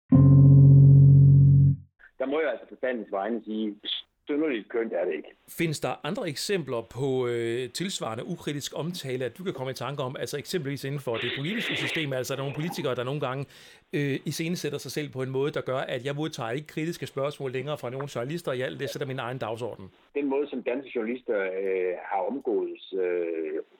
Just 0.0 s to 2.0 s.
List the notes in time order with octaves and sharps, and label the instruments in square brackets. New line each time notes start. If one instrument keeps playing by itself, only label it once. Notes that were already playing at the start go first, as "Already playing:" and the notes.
[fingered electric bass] F#1 C#3 C4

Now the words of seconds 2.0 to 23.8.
der må jeg altså på standens vegne sige, synderligt kønt er det ikke. Findes der andre eksempler på øh, tilsvarende ukritisk omtale, at du kan komme i tanke om, altså eksempelvis inden for det politiske system, altså der er nogle politikere, der nogle gange øh, iscenesætter sig selv på en måde, der gør, at jeg modtager ikke kritiske spørgsmål længere fra nogle journalister, jeg det sætter min egen dagsorden. Den måde, som danske journalister øh, har omgået øh,